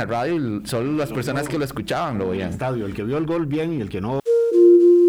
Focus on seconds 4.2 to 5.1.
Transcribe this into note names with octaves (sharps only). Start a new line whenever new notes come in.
A#4
F4
F4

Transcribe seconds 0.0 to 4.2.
la radio y solo las personas que lo escuchaban lo veían. El estadio, el que vio el gol bien y el que no.